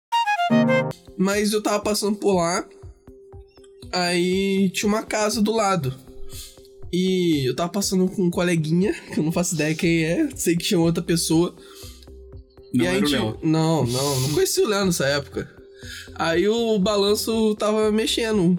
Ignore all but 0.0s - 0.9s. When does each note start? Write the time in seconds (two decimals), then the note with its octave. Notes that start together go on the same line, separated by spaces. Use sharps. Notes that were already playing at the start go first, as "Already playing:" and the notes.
0.12 A#5
0.26 G#5
0.37 F5
0.50 C3 D#3 A#3 D#5
0.67 C5